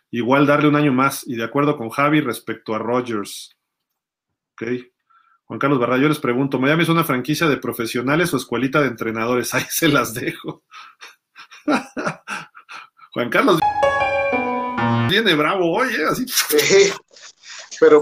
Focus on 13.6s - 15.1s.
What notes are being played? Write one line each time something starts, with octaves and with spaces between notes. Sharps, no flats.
G#5
C#5
G5
B3
A#2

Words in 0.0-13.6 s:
igual darle un año más. Y de acuerdo con Javi respecto a Rogers. Ok. Juan Carlos Barra, yo les pregunto, ¿Miami es una franquicia de profesionales o escuelita de entrenadores? Ahí se las dejo. Juan Carlos